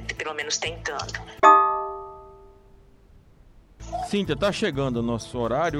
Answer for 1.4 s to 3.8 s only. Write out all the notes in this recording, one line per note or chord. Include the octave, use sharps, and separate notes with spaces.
G4 D#5 F5 A5 D6 D#6